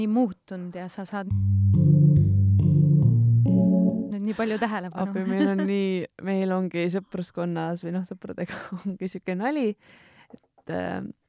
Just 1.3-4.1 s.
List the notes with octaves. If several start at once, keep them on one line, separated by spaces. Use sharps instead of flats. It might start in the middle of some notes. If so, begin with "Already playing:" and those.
G2
D3 F3
G2
D3 F3
A#2
F#3 A3 C#4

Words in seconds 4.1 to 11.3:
nüüd nii palju tähelepanu. appi, meil on nii, meil ongi sõpruskonnas või noh, sõpradega ongi niisugune nali, et